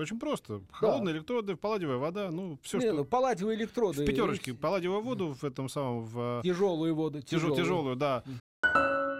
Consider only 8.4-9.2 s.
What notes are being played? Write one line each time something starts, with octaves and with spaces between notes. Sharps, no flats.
F#6
C#4 E6